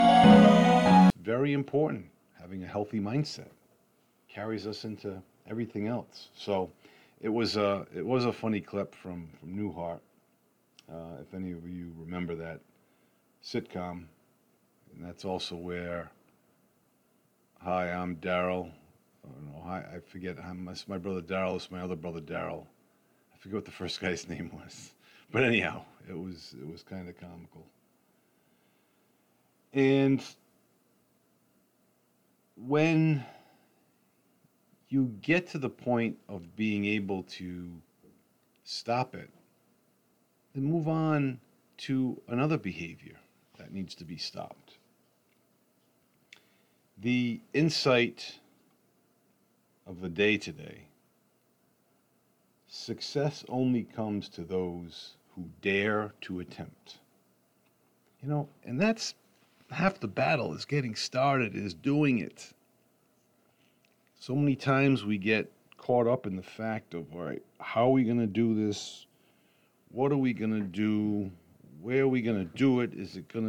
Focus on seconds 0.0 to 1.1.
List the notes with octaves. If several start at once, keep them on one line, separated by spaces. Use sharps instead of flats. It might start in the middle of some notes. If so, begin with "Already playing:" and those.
Already playing: F3 A#3 C#4 F5 F#5
C#5
F3 G#3 B3 B4
D#5
F#5
F#3 C#4 G#5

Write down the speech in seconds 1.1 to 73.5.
very important. Having a healthy mindset carries us into everything else. So it was a, it was a funny clip from, from Newhart. Uh, if any of you remember that sitcom, and that's also where, hi, I'm Daryl. Oh, I forget. I'm, my brother Daryl. It's my other brother Daryl. I forget what the first guy's name was, but anyhow, it was it was kind of comical. And when you get to the point of being able to stop it, then move on to another behavior that needs to be stopped. The insight of the day today success only comes to those who dare to attempt. You know, and that's half the battle is getting started, is doing it. So many times we get caught up in the fact of, all right, how are we going to do this? What are we going to do? Where are we going to do it? Is it going